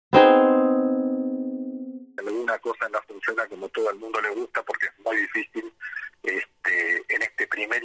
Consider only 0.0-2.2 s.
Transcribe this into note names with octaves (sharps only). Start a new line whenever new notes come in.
B3 C4 D#4 G#4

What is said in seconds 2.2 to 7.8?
alguna cosa no funciona como todo el mundo le gusta porque es muy difícil este, en este primer